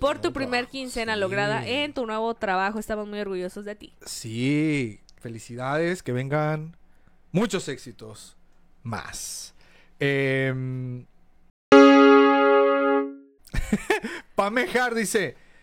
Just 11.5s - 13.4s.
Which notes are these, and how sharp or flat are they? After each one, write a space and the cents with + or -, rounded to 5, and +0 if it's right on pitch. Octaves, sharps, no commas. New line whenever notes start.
C#4 +0 G#4 +0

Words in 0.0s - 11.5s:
por tu primer trabajo. quincena Sí. lograda en tu nuevo trabajo. Estamos muy orgullosos de ti. Sí, felicidades, que vengan muchos éxitos más. Eh,